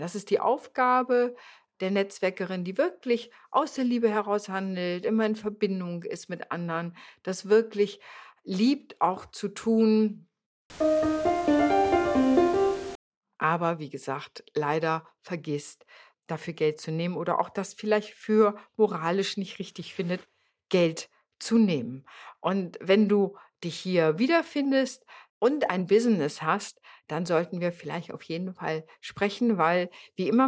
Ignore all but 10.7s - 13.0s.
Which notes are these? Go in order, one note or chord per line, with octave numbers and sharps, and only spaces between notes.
D#4 D#5
D#4 D#5
F4 F5
D4 D5
F5
G4 G5
G5
F4 F5
D5
C4 C5
F4
G4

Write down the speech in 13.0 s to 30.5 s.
aber wie gesagt, leider vergisst, dafür Geld zu nehmen oder auch das vielleicht für moralisch nicht richtig findet, Geld zu nehmen. Und wenn du dich hier wiederfindest und ein Business hast, dann sollten wir vielleicht auf jeden Fall sprechen, weil wie immer